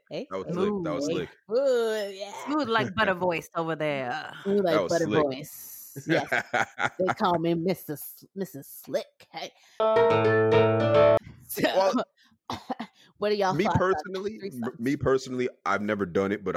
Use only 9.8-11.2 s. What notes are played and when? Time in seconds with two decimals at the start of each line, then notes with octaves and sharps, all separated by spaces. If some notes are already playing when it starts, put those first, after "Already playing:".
Already playing: A3
9.96 A#4
10.10 A2
10.24 A4
10.52 A2 A#4
10.80 D4
10.94 A3